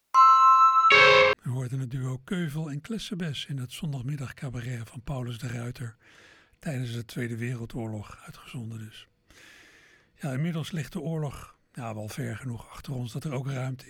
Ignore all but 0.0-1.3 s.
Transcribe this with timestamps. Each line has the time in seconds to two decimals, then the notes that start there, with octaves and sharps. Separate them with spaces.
0.14 C6 E6
0.92 G#4 C5 C#5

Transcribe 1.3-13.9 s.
We hoorden het duo Keuvel en Klessebes in het zondagmiddag cabaret van Paulus de Ruiter tijdens de Tweede Wereldoorlog uitgezonden dus. Ja, inmiddels ligt de oorlog ja, wel ver genoeg achter ons dat er ook ruimte